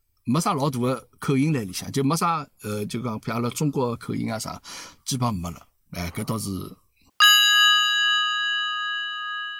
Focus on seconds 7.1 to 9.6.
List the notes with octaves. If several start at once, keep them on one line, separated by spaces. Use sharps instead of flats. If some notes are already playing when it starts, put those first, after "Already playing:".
D#6 G#6 F#7